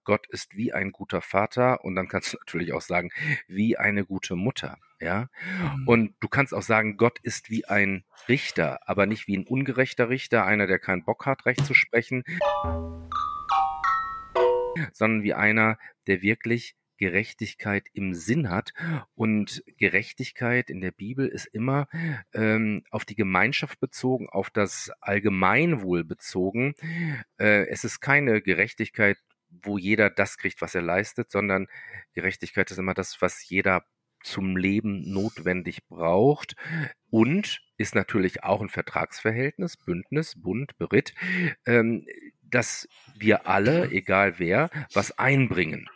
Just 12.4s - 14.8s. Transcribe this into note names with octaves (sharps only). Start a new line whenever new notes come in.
D5 G#5 B5 D6
E2
D6 D#6
G5 A#5 C#6 D#6
C#6 E6 A#6
F#4 B4 E5 A#5 B5